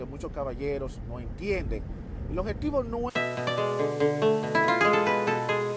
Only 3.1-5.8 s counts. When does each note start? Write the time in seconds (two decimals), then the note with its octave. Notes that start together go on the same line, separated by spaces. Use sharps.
3.15 B2 E5
3.37 B2
3.47 D5
3.58 G#3
3.79 D3
4.00 D3
4.22 A3
4.43 B2
4.55 E4
4.64 B2 F4
4.81 G#3 G#4
4.93 A4
5.06 B2 B4
5.27 B2 A4
5.49 G#3 G#4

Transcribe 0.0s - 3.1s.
muchos caballeros no entienden. El objetivo no